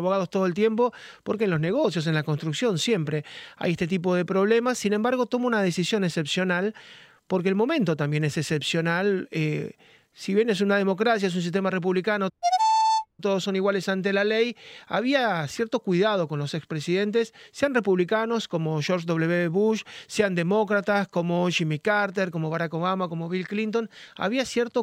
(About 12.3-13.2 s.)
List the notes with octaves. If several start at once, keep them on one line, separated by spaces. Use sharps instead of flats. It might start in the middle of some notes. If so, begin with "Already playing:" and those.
F5
F#5
A5